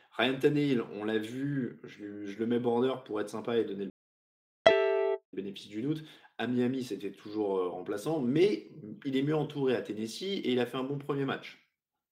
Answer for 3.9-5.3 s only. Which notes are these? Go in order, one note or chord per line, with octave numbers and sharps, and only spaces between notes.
G4 A4 E5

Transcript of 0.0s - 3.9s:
Ryan Tannehill, on l'a vu, je, le mets border pour être sympa et donner le